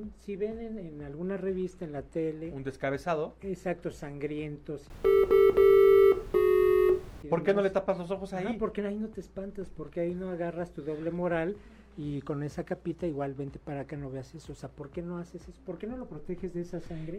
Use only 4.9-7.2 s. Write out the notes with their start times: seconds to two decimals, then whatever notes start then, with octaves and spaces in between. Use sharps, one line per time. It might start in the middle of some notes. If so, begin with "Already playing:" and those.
5.05 G4 A4
5.31 G4 A4
5.57 G4 A4
6.34 F#4 G#4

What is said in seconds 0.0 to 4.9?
si ven en, en alguna revista, en la tele, Un descabezado. exacto, sangrientos.